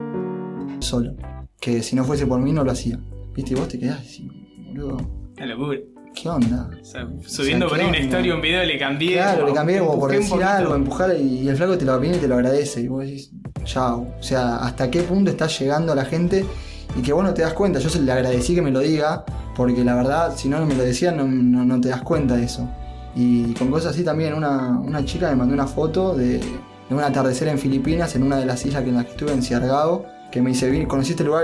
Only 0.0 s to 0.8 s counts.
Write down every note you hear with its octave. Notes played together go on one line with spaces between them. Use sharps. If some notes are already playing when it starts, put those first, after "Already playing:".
Already playing: D3 A#3
F#3
C#3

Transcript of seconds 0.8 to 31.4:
solo. Que si no fuese por mí no lo hacía. Viste, y vos te quedás así, boludo, Una locura. ¿qué onda? O sea, subiendo O sea, por ¿qué ahí una historia, un video, le cambié. Claro, le cambié como por decir algo, empujar y, y el flaco te lo viene y te lo agradece. Y vos decís, chao. O sea, hasta qué punto está llegando a la gente y que vos no te das cuenta. Yo se le agradecí que me lo diga, porque la verdad, si no me lo decía, no, no, no te das cuenta de eso. Y con cosas así también, una, una chica me mandó una foto de, de un atardecer en Filipinas, en una de las islas que en las que estuve, en que me dice, "Vi- conociste el lugar